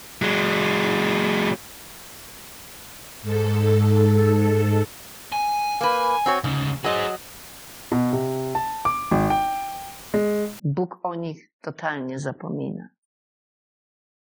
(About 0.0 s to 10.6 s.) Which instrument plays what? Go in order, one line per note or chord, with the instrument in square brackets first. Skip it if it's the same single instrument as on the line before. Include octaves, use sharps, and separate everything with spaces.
[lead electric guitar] F#3 G#3
[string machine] G#2 A4
[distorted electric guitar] G#5
[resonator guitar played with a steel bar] A#3 B4
C4 F#4 C#5
[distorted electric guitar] D2 C#3 [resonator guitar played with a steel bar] G#2
[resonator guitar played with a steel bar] F#3 D#5 [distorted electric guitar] G#4 C5
[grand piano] B2
C3
A5
D6
G#1
G5
G#3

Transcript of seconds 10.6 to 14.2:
Bóg o nich totalnie zapomina.